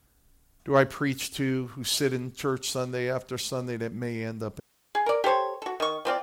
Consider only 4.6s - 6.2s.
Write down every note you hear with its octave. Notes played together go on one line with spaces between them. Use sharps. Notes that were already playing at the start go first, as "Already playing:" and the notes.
G#4
A#4 D5
G4 A4 C5 C#5
F#4 A4
D#3 C#6
F3 C4 F4 D5